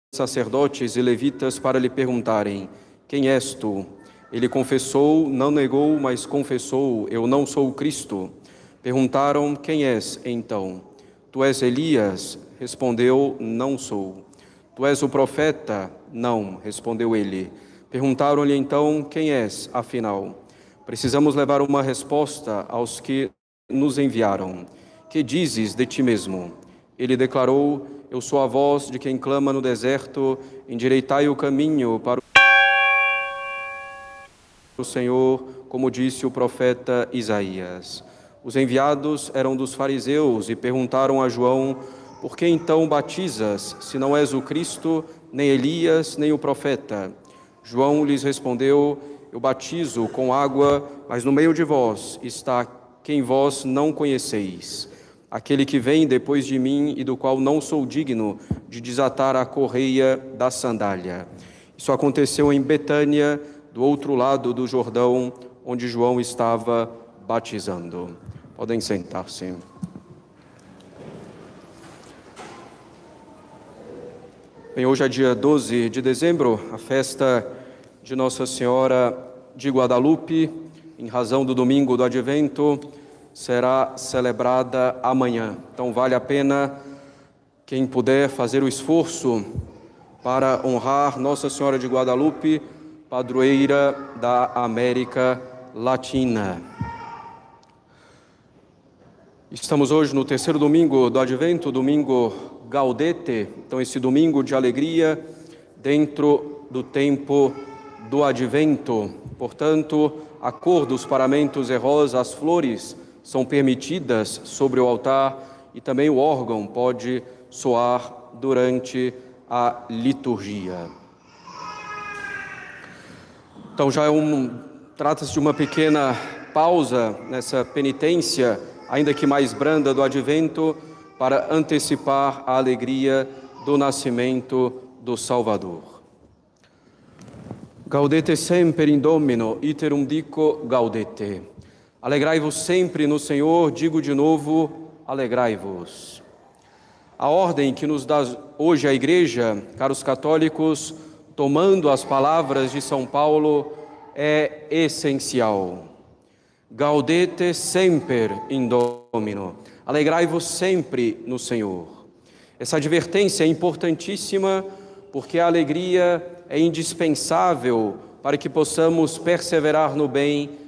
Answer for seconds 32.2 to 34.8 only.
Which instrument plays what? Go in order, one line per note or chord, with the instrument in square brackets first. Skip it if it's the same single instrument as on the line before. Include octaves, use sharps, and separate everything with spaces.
[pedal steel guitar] C#5 G5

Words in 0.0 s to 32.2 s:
sacerdotes e levitas para lhe perguntarem: Quem és tu? Ele confessou, não negou, mas confessou: Eu não sou o Cristo. Perguntaram: Quem és então? Tu és Elias? Respondeu: Não sou. Tu és o profeta? Não, respondeu ele. Perguntaram-lhe então: Quem és, afinal? Precisamos levar uma resposta aos que nos enviaram. Que dizes de ti mesmo? Ele declarou: Eu sou a voz de quem clama no deserto, endireitai o caminho para